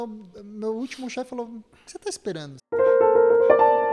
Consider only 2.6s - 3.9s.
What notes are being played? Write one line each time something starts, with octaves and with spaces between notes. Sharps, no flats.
A#4
C5
A#4
A4
A#4
A#4
C5
D5
A5